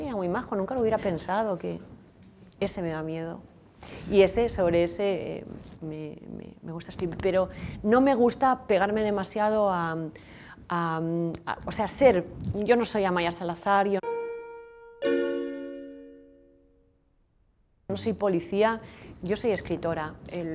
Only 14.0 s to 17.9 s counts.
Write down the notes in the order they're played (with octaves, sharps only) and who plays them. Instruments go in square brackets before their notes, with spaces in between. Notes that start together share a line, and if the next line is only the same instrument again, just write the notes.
[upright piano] A#4
[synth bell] C#4 F4 A#4 C#5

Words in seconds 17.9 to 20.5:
no soy policía, yo soy escritora.